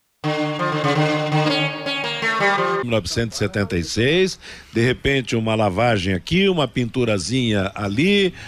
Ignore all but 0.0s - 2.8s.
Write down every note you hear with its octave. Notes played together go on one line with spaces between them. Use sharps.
D3
F3
D3
C#3
D3
D3
A#3
C#4
C#4
A#3
A3
G3
F3